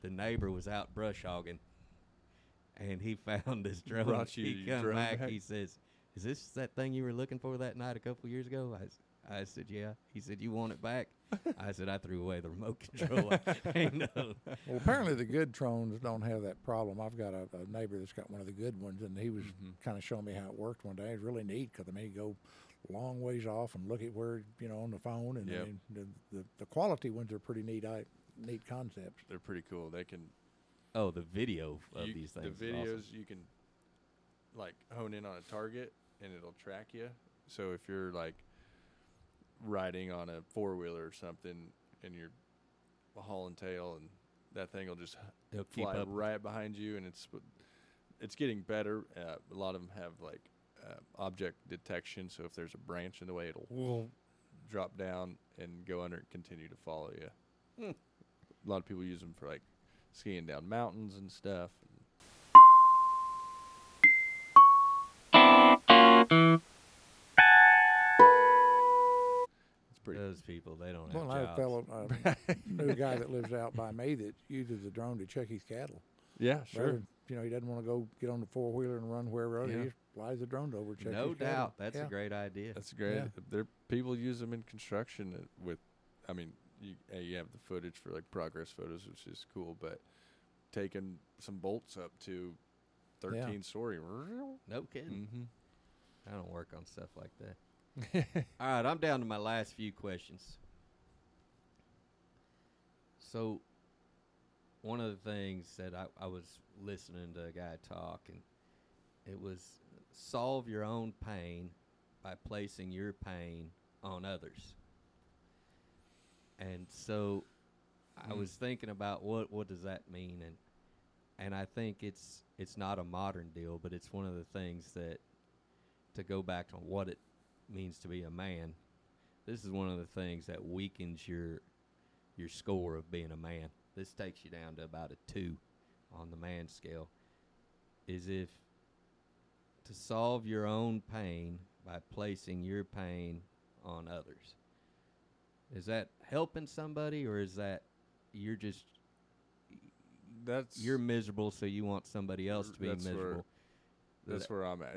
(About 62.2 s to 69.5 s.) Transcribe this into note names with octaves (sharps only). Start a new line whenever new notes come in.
C6
C7
C#6
B3 C4 D4 E4
A#3 C#4 F4 F#4
E3
F#5 G#5 A5
B4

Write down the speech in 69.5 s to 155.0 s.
It's pretty. Those people, they don't have Well, I had a jobs. fellow, uh, knew a guy that lives out by me that uses a drone to check his cattle. yeah, sure. Rather- You know, he doesn't want to go get on the four wheeler and run wherever. else. Yeah. He just flies the drone over. Check no his cattle. doubt, that's Yeah. a great idea. That's great. Yeah. There, people use them in construction uh, with. I mean, you uh, you have the footage for like progress photos, which is cool, but taking some bolts up to thirteen story. no kidding. Mm-hmm. I don't work on stuff like that. All right, I'm down to my last few questions. So, one of the things that I, I was listening to a guy talk, and it was solve your own pain by placing your pain on others. And so, I Mm. was thinking about what what does that mean, and and I think it's it's not a modern deal, but it's one of the things that to go back to what it means to be a man. This is one of the things that weakens your your score of being a man. This takes you down to about a two on the man scale. Is if to solve your own pain by placing your pain on others. Is that helping somebody or is that you're just That's you're miserable so you want somebody else to be That's where- miserable? that's the, where I'm at.